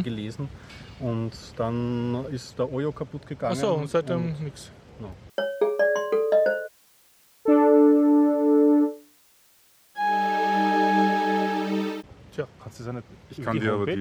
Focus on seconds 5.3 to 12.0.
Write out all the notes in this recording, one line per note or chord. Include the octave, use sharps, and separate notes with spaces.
C#5
G#4
D5
C6
A4
D#5
C5
D4 A4
G3 D#4 A4 G#5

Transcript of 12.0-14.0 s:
Kannst du das auch nicht Ich kann dir aber die?